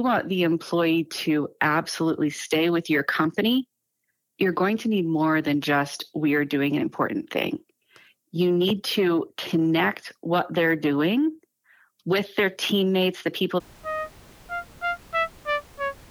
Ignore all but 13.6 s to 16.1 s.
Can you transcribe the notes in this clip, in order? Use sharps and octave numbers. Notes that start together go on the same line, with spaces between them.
D#5
F5
F5
E5
D5
C#5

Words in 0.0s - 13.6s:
want the employee to absolutely stay with your company, you're going to need more than just we are doing an important thing. You need to connect what they're doing with their teammates, the people